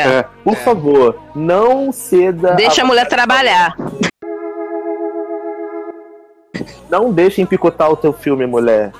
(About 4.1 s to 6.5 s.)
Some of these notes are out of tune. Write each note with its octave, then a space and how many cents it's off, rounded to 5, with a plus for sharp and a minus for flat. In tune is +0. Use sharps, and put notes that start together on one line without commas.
E4 +30 G#4 +0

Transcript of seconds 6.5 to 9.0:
Não deixem picotar o teu filme, mulher.